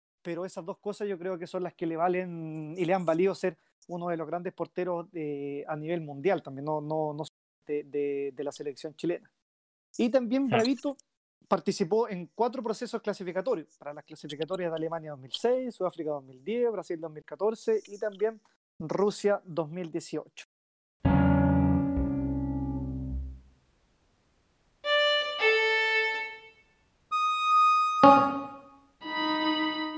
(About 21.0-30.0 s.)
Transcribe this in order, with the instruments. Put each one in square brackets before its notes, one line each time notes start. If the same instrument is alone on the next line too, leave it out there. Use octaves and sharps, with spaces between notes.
[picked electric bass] E2 C#3 F#3 [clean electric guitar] C#4 D4
[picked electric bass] C2
[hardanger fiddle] D5
A4
[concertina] D#6
[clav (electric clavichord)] C#4
[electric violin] D#4 B5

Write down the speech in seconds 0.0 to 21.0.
pero esas dos cosas yo creo que son las que le valen y le han valido ser uno de los grandes porteros de, a nivel mundial, también no, no, no de, de, de la selección chilena. Y también Bravito participó en cuatro procesos clasificatorios, para las clasificatorias de Alemania 2006, Sudáfrica 2010, Brasil 2014 y también Rusia 2018.